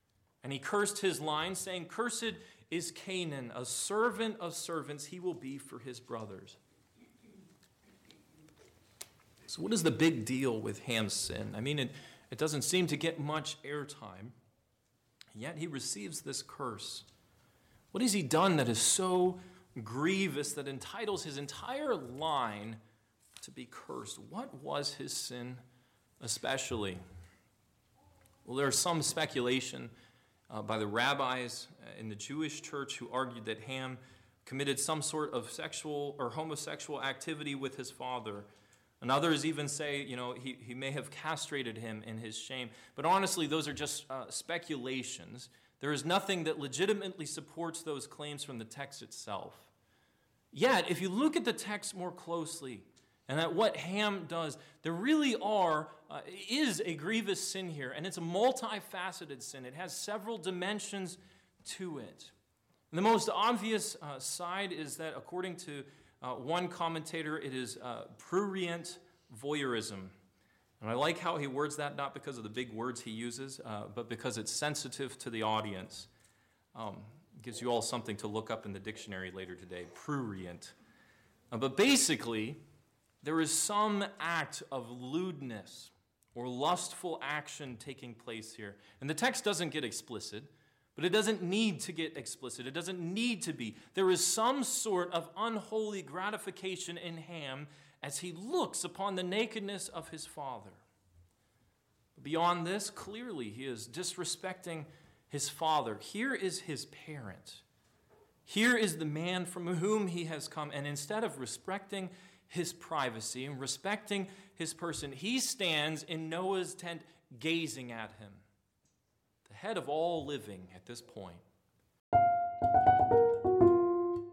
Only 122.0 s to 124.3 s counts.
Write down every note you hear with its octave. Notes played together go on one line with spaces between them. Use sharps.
F5
F5
F#5
F#5
F#5
A#4
F#4
F4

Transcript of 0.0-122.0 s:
And he cursed his line, saying, Cursed is Canaan, a servant of servants he will be for his brothers. So, what is the big deal with Ham's sin? I mean, it, it doesn't seem to get much airtime, yet he receives this curse. What has he done that is so grievous that entitles his entire line to be cursed? What was his sin especially? Well, there's some speculation uh, by the rabbis in the Jewish church who argued that Ham committed some sort of sexual or homosexual activity with his father. And others even say, you know, he, he may have castrated him in his shame. But honestly, those are just uh, speculations. There is nothing that legitimately supports those claims from the text itself. Yet, if you look at the text more closely, and that what Ham does, there really are, uh, is a grievous sin here, and it's a multifaceted sin. It has several dimensions to it. And the most obvious uh, side is that, according to uh, one commentator, it is uh, prurient voyeurism. And I like how he words that, not because of the big words he uses, uh, but because it's sensitive to the audience. Um, gives you all something to look up in the dictionary later today prurient. Uh, but basically, there is some act of lewdness or lustful action taking place here. And the text doesn't get explicit, but it doesn't need to get explicit. It doesn't need to be. There is some sort of unholy gratification in Ham as he looks upon the nakedness of his father. Beyond this, clearly he is disrespecting his father. Here is his parent. Here is the man from whom he has come. And instead of respecting his privacy and respecting his person, he stands in Noah's tent gazing at him. The head of all living at this point.